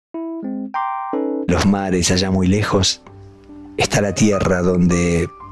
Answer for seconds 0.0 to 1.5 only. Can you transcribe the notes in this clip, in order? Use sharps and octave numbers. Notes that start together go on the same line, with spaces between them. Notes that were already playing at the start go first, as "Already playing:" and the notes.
E4
G#3 C4
G5 A#5 C6 D6
C#4 D#4 A4 B4